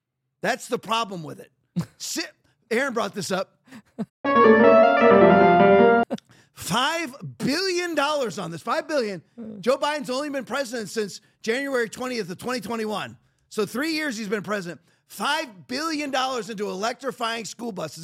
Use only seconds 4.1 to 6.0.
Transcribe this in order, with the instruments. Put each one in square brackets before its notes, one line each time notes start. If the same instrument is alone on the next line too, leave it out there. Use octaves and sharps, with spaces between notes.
[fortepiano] C#4 [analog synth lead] C#5
[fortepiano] A#3 [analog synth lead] C#5
[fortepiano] A3 [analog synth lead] D5
[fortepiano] A#3
[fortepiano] C#4 [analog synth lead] E5
[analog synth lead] F5
D5
[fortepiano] A#3 [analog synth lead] E5
[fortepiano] G3 [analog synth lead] D5
[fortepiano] F3 [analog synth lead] E5
[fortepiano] G3 [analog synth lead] F5
[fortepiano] F3
G3
A#3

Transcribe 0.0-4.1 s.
That's the problem with it. Sit, Aaron brought this up.